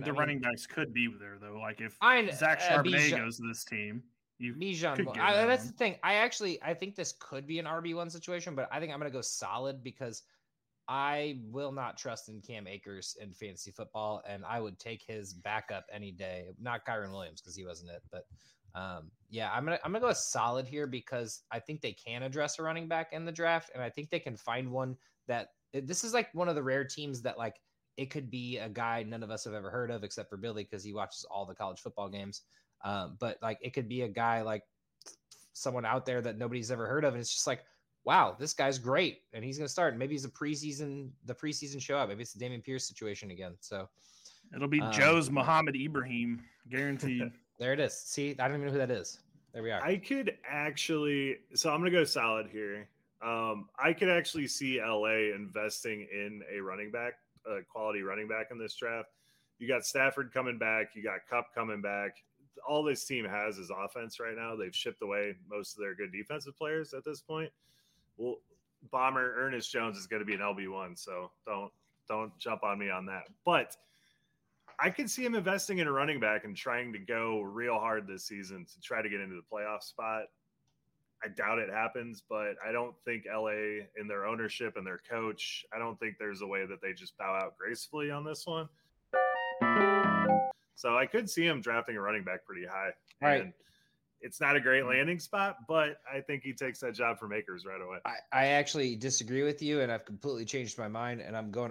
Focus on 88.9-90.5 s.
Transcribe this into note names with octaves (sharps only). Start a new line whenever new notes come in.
C5 D5 F#5
A#5
A#2 D5 E5 B5
G#3 G4
F2 G#2
C5 G5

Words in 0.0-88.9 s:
of the I running backs could be there though. Like if I, Zach Charbonnet uh, goes to this team, you Bijan. I, that's the thing. I actually, I think this could be an RB one situation, but I think I'm going to go solid because I will not trust in Cam Akers in fantasy football, and I would take his backup any day. Not Kyren Williams because he wasn't it, but um, yeah, I'm gonna I'm gonna go solid here because I think they can address a running back in the draft, and I think they can find one that this is like one of the rare teams that like it could be a guy none of us have ever heard of except for Billy because he watches all the college football games. Um, but like it could be a guy like someone out there that nobody's ever heard of, and it's just like, wow, this guy's great, and he's gonna start. Maybe he's a preseason the preseason show up. Maybe it's the Dameon Pierce situation again. So it'll be um, Joe's Mohammed Ibrahim, guaranteed. There it is. See, I don't even know who that is. There we are. I could actually, so I'm going to go solid here. Um, I could actually see LA investing in a running back, a quality running back in this draft. You got Stafford coming back, you got Kupp coming back. All this team has is offense right now. They've shipped away most of their good defensive players at this point. Well, Bomber Ernest Jones is going to be an LB one, so don't don't jump on me on that. But I could see him investing in a running back and trying to go real hard this season to try to get into the playoff spot. I doubt it happens, but I don't think LA in their ownership and their coach, I don't think there's a way that they just bow out gracefully on this one.